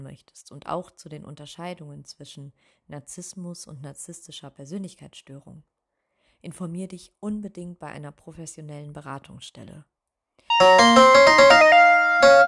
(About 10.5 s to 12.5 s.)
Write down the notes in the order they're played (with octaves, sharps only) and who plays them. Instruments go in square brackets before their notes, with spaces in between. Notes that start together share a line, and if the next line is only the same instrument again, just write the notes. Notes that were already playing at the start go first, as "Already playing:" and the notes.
Already playing: [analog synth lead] A#5
[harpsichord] F#3
[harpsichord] A#3 [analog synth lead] C6
[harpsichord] C4
C#4
D#4
C#4
[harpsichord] D#4 [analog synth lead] F5
[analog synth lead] D#5
F5
[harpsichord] C#4